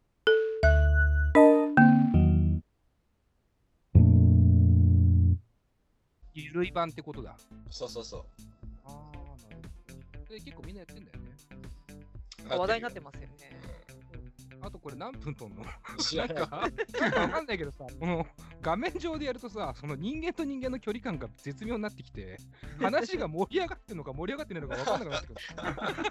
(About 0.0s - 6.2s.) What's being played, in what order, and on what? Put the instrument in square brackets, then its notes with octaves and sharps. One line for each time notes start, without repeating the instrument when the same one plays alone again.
[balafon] A4
[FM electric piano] D2 F#6 [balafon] E5
[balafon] D4 [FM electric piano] A#4 D#5 A5
[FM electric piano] D3 C4 [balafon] A#3
[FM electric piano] E2 D#3 F#3
[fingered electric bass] F2 A#2 A3 D4